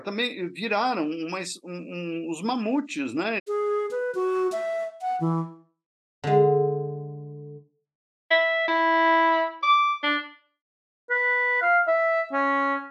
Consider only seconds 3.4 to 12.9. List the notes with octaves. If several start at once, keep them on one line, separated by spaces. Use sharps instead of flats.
G#4
B4
F#4
E5
F#5
E3
D3 G#3
E5
E4
D6
D4
B4
F5
E5
C#4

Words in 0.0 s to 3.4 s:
Também viraram umas, um, um, os mamutes, né?